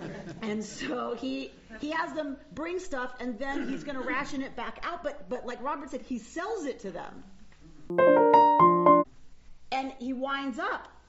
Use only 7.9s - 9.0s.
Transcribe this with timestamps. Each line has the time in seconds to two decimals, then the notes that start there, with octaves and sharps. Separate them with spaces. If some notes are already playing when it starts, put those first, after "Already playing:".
Already playing: F3
7.98 C5
8.07 D4
8.16 A#4
8.34 D4 A#5
8.59 F3 C6
8.86 D4 C6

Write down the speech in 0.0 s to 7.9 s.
and so he, he has them bring stuff and then he's going to ration it back out. But, but like Robert said, he sells it to them.